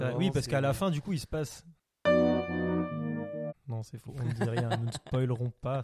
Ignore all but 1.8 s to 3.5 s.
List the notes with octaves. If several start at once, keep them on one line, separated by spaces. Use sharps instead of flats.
F2 F3 B3 D#4 F#4 D5
F2 F3 B3 D#4 F#4
G#2 D#3 A#3
D#3 A#3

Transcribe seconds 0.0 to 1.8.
Vraiment, oui, parce qu'à la fin, du coup, il se passe.